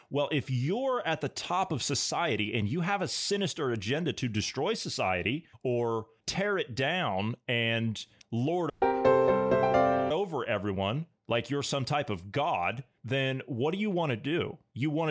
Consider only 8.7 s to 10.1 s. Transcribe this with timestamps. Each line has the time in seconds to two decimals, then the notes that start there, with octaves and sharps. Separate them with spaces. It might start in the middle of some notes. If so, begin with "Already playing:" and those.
8.82 C4 G4 A#4
9.05 C3 A4 C5
9.28 G3 A4 C5
9.51 C3 C5 E5
9.63 G5
9.74 C4 D5 F5